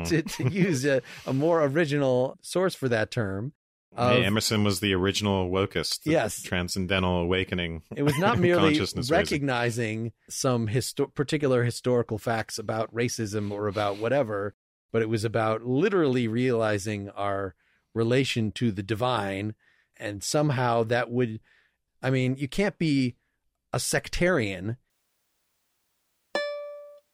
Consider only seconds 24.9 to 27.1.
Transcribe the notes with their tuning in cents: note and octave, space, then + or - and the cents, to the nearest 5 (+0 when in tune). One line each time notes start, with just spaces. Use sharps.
D5 -15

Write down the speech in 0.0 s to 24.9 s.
to, to use a, a more original source for that term, of, Emerson was the original wokist. The yes. Transcendental awakening. It was not merely recognizing raising. some histo- particular historical facts about racism or about whatever, but it was about literally realizing our relation to the divine. And somehow that would, I mean, you can't be a sectarian.